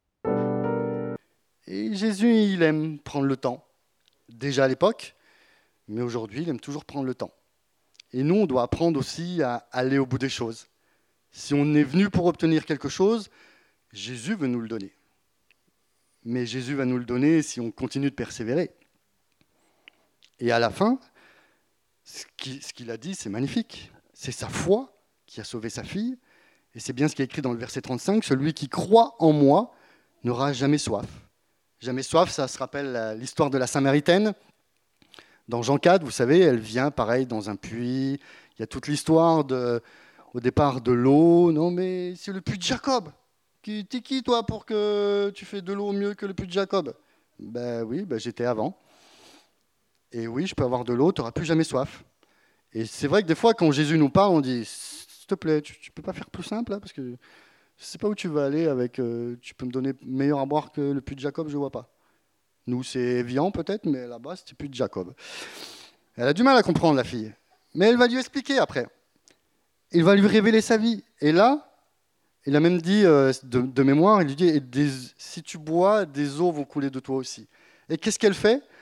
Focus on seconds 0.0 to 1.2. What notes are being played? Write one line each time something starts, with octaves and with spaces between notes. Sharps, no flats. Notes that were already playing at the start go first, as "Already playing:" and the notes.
B2 G3 B3 D4 A4
A#4